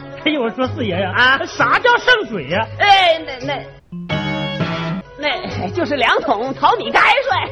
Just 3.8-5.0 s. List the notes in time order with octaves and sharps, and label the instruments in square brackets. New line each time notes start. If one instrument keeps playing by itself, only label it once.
[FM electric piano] F3
[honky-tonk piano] D#2 D#5 F#7 [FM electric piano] D3 G3 D#4 [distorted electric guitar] C#5
[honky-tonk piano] A#1 [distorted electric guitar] E3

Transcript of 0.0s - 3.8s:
哎呦，我说四爷呀，啊啥叫圣水呀？哎，那那